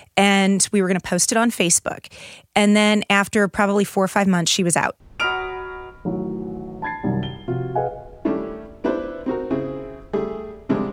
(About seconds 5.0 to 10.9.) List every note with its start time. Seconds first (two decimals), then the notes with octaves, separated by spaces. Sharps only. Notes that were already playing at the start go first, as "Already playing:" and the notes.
5.20 F#3 B4 D#5 F6 D7 F7
6.05 A1 D#3 E3 F#3
6.82 A5 B5 G#6 A6 C7
7.03 C2 F#2 D#3 G3
7.23 G7
7.48 C3 F3 F4 F#4
7.75 G#4 B4 D#5 F5 F#5 G#5
8.25 D#3 G3 A3 C#4 D4 E4
8.84 B3 D4 E4 B4 C5
9.26 C4 D#4 F#4 A#4
9.51 C#3 C4 E4 G#4
10.13 G3 A3 G#4
10.69 C3 F3 G3 G#3 D4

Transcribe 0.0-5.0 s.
and we were going to post it on Facebook. And then after probably four or five months, she was out.